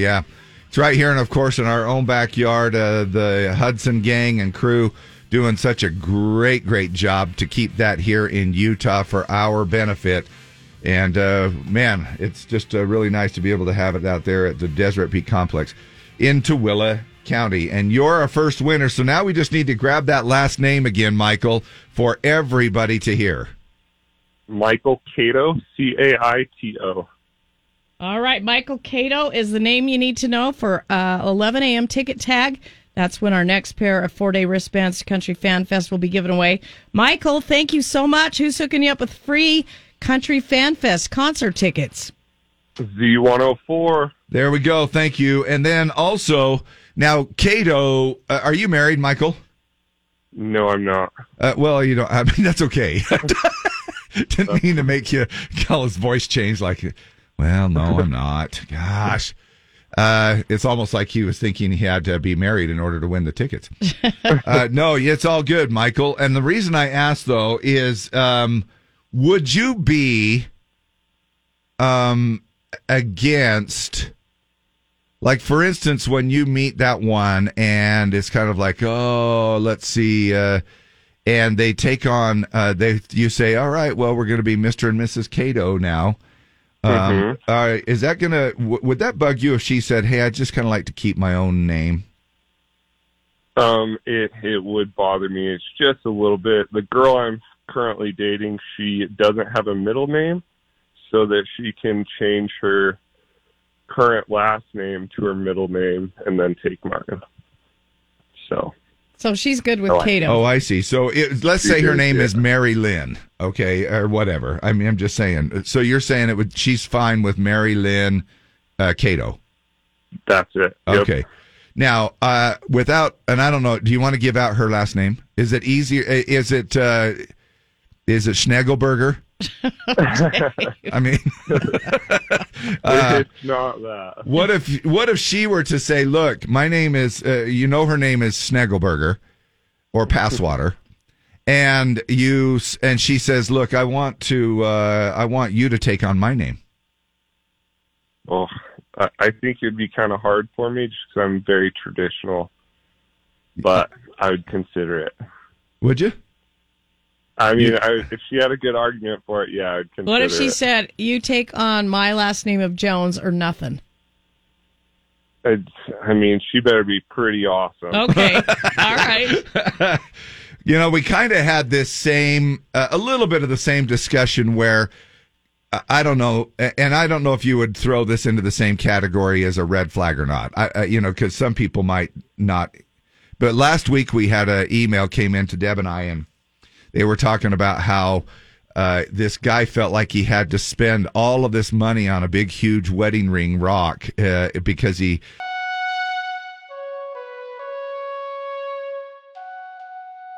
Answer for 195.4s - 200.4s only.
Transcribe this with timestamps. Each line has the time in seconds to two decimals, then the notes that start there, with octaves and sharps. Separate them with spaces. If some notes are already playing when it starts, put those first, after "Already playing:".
Already playing: F#5
196.71 C#5
197.15 B4
197.60 C#5
199.36 F#5
199.80 F#5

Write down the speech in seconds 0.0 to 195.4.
Yeah. It's right here, and of course, in our own backyard, uh, the Hudson gang and crew doing such a great, great job to keep that here in Utah for our benefit. And uh, man, it's just uh, really nice to be able to have it out there at the Deseret Peak Complex in Tooele County. And you're a first winner. So now we just need to grab that last name again, Michael, for everybody to hear. Michael Caito, C A I T O. All right, Michael Caito is the name you need to know for uh, 11 a.m. ticket tag. That's when our next pair of four day wristbands to Country Fan Fest will be given away. Michael, thank you so much. Who's hooking you up with free Country Fan Fest concert tickets? Z104. There we go. Thank you. And then also, now, Caito, uh, are you married, Michael? No, I'm not. Uh, well, you know, I mean, that's okay. Didn't mean to make you call his voice change. Like, well, no, I'm not. Gosh, uh, it's almost like he was thinking he had to be married in order to win the tickets. uh, no, it's all good, Michael. And the reason I asked though is, um, would you be um, against? Like for instance, when you meet that one and it's kind of like, oh, let's see, uh, and they take on, uh, they you say, all right, well, we're going to be Mister and Mrs. Caito now. Um, Mhm. all right, is that gonna w- would that bug you if she said, hey, I just kind of like to keep my own name? Um, it it would bother me. It's just a little bit. The girl I'm currently dating, she doesn't have a middle name, so that she can change her current last name to her middle name and then take mine. So So she's good with Oh, Caito. Oh, I see. So it, let's She say her is, name yeah. is Mary Lynn, okay, or whatever. I mean, I'm just saying. So you're saying it would? She's fine with Mary Lynn uh, Caito. that's it. Yep. Okay. Now, uh, without, and I don't know, do you want to give out her last name? Is it easier? Is it, uh, is it Schnegelberger? I mean, uh, it's not that. what if, what if she were to say, look, my name is, uh, you know, her name is Schnegelberger or Passwater. And you, and she says, look, I want to, uh, I want you to take on my name. Well, I, I think it'd be kind of hard for me just because I'm very traditional, but I would consider it. Would you? I mean, I, if she had a good argument for it, yeah, I'd consider what if she it. said, you take on my last name of Jones or nothing? I'd, I mean, she better be pretty awesome. Okay. All right. You know, we kind of had this same, uh, a little bit of the same discussion where I- I don't know, and I don't know if you would throw this into the same category as a red flag or not. I, I you know, because some people might not. But last week we had an email came in to Deb and I, and they were talking about how uh, this guy felt like he had to spend all of this money on a big, huge wedding ring rock uh, because he